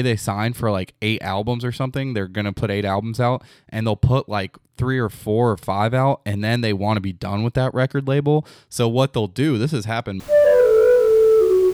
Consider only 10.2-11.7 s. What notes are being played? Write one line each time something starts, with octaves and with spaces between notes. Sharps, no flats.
D5
B4
A4
B4
B4
A4
F#4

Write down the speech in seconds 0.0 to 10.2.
they sign for like eight albums or something, they're to put eight albums out and they'll put like three or four or five out and then they want to be done with that record label. So what they'll do, this has happened